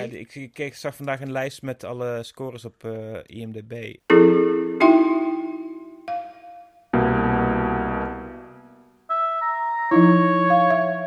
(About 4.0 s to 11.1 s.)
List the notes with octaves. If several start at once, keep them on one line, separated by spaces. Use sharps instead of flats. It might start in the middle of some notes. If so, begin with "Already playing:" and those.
F3 C4 E4 G#4 A4
D#4 E4 F#4 E5 G5 C6
F5
C2 B2 A#3
E5
A#5
F3 D#4 E4 C#5
F5
E5